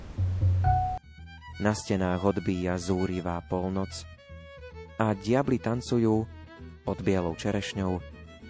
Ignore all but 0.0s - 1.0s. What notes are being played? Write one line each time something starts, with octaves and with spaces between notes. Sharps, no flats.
F#2
F#2
B1 F#5